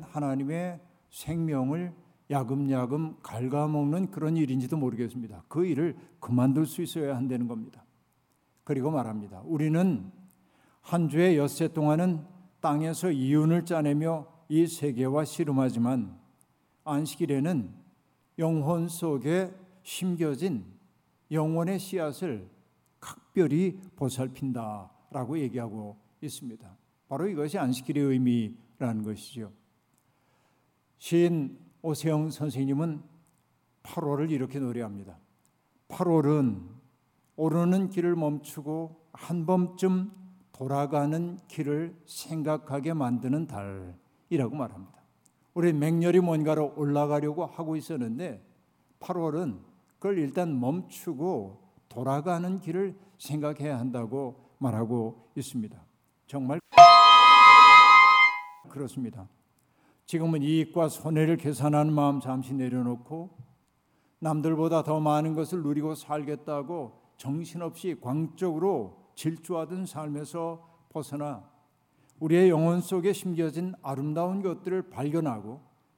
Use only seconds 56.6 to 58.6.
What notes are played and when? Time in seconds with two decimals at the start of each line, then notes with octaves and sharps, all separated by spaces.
56.78 F5 G#5 B5 C6 D#6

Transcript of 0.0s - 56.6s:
하나님의 생명을 야금야금 갉아먹는 그런 일인지도 모르겠습니다. 그 일을 그만둘 수 있어야 한다는 겁니다. 그리고 말합니다. 우리는 한 주의 엿새 동안은 땅에서 이윤을 짜내며 이 세계와 씨름하지만 안식일에는 영혼 속에 심겨진 영혼의 씨앗을 각별히 보살핀다라고 얘기하고 있습니다. 바로 이것이 안식일의 의미라는 것이죠. 시인 오세영 선생님은 8월을 이렇게 노래합니다. 8월은 오르는 길을 멈추고 한 번쯤 돌아가는 길을 생각하게 만드는 달이라고 말합니다. 우리 맹렬히 뭔가로 올라가려고 하고 있었는데 8월은 그걸 일단 멈추고 돌아가는 길을 생각해야 한다고 말하고 있습니다. 정말